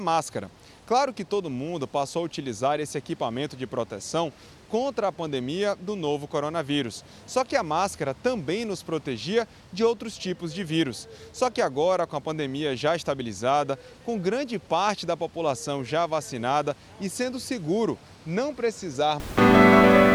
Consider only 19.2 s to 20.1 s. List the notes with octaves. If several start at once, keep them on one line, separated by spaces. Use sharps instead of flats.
A2 G3 B3 D4
C#5 E5
C#5 E5
B4 D5
C#5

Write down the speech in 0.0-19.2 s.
máscara. Claro que todo mundo passou a utilizar esse equipamento de proteção contra a pandemia do novo coronavírus. Só que a máscara também nos protegia de outros tipos de vírus. Só que agora, com a pandemia já estabilizada, com grande parte da população já vacinada e sendo seguro não precisar